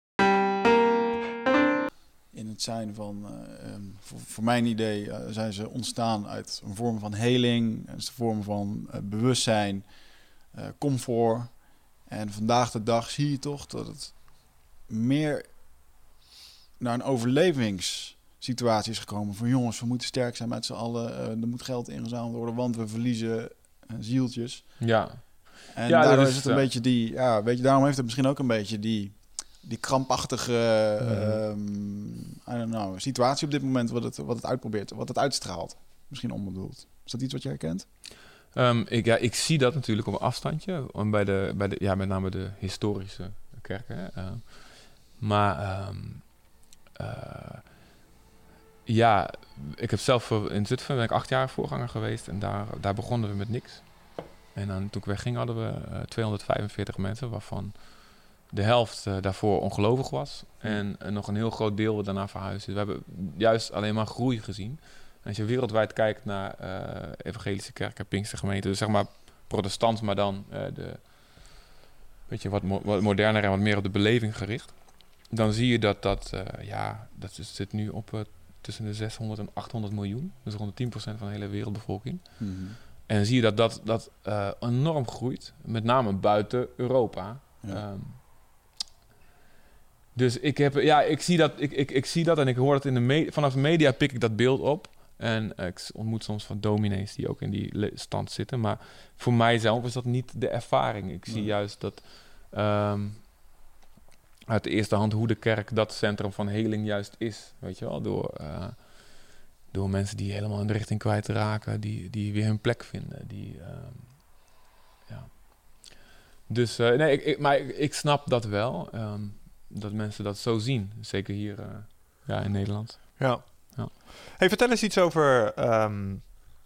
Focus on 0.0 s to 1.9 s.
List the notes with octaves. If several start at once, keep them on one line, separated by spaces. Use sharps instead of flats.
G3
A#3
C4
D4